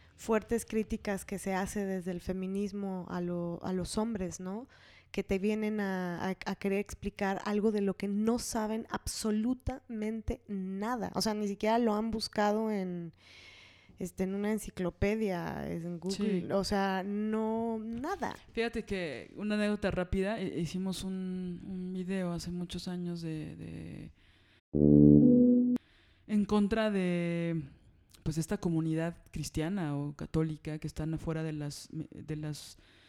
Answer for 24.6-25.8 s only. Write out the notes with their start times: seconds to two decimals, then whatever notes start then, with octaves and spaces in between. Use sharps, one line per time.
24.74 D2
25.22 B3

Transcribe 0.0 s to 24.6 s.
fuertes críticas que se hace desde el feminismo a, lo, a los hombres, ¿no? Que te vienen a, a, querer explicar algo de lo que no saben absolutamente nada. O sea, ni siquiera lo han buscado en, este, en una enciclopedia, en Google, o sea, no, nada. Fíjate que una anécdota rápida, e, hicimos un, un video hace muchos años de, de,